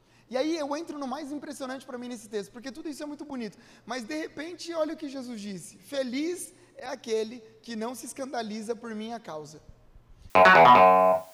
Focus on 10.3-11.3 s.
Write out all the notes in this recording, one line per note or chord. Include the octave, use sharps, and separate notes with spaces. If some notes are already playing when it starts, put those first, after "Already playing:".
F#2
F#3
E2
B2
F#2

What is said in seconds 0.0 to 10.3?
E aí eu entro no mais impressionante para mim nesse texto, porque tudo isso é muito bonito. Mas de repente, olha o que Jesus disse: Feliz é aquele que não se escandaliza por minha causa.